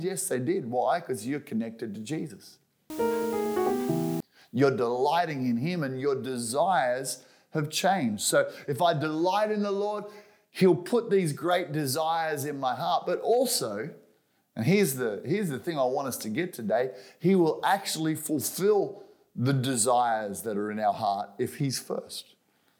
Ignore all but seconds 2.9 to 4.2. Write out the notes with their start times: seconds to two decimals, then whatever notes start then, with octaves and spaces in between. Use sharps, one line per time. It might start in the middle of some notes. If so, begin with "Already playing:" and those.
Already playing: D#4
2.98 A3 A#4
3.21 A3
3.33 G#4
3.44 A3
3.56 F#4
3.66 B3 G4
3.89 E3